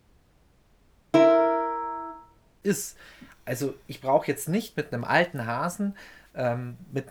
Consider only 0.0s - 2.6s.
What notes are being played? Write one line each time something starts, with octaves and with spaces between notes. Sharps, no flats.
E4 A#4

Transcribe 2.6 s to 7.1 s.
ist. Also ich brauche jetzt nicht mit einem alten Hasen, ähm, mit